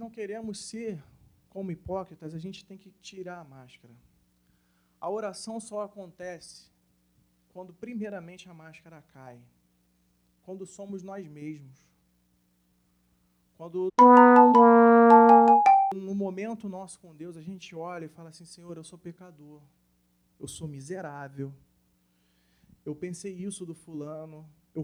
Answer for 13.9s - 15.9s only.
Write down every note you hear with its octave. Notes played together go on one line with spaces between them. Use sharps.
B3 B5
A#5
A5
A#3 B5
A5
G#5
G#5
G5